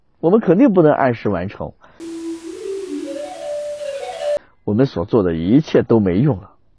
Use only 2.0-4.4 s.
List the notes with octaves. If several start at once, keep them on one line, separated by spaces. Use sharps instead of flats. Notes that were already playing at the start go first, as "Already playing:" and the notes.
Already playing: E4
F#4
A4
G4
E4
F#4
D4
E4
C#5
D5
F#5
E5
D5
D5
C#5
B4
F#5
E5
D5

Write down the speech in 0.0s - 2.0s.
我们肯定不能按时完成，